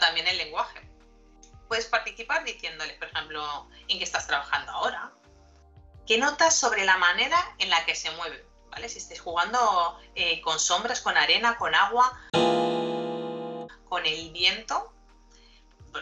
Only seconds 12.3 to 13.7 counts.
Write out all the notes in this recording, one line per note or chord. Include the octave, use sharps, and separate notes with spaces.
E3 G#3 A#3 C4 D4 F4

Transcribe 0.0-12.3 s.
también el lenguaje puedes participar diciéndoles, por ejemplo, en qué estás trabajando ahora, qué notas sobre la manera en la que se mueve. Si estés jugando eh, con sombras, con arena, con agua,